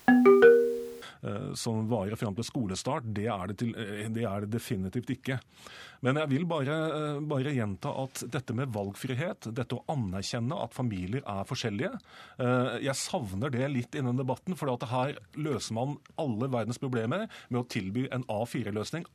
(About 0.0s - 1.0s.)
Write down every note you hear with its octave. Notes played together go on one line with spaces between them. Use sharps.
B3
G4
A#4